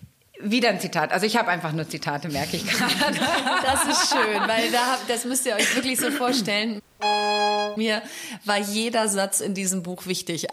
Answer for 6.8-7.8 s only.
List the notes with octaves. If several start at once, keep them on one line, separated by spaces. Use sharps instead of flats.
G#3 G#5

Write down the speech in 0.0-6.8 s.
Wieder ein Zitat. Also ich habe einfach nur Zitate, merke ich gerade. Das ist schön, weil da, das müsst ihr euch wirklich so vorstellen.